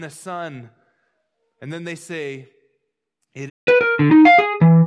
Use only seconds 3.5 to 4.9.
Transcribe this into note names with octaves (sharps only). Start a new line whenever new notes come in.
B4
A#4
D3
D#4
F5
G#4
E3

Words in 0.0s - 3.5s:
a son. And then they say, it